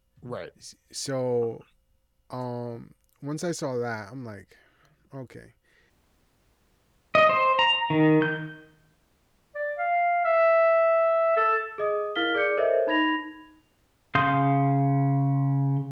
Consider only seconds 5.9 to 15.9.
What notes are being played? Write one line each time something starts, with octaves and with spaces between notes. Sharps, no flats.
D#5
C5
A#5
D#3
G6
D5
F5
E5
A4
G#4 D#5 D#6
E4 A#4 F5 F6 B6 G7
G#4 D5 D6 G6 C#7
A4 A#4 C5 C#5 D#5 E5
D#4 B5 G#6 A#6 F7
C#3 F5 C6 D#6 G6